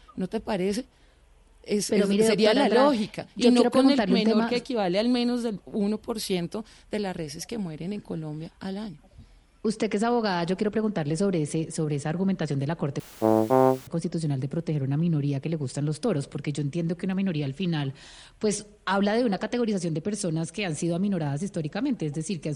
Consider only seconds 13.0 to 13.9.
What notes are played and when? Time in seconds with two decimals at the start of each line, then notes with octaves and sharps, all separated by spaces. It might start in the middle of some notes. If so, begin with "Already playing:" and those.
13.21 A2
13.50 C3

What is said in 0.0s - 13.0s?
¿no te parece? Es, sería la lógica. Y no con el menor que equivale al menos del 1% de las reses que mueren en Colombia al año. Usted que es abogada, yo quiero preguntarle sobre ese, sobre esa argumentación de la Corte